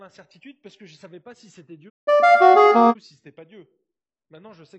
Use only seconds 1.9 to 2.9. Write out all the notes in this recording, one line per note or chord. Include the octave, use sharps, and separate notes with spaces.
D5
F5
F#4
G#4
A#3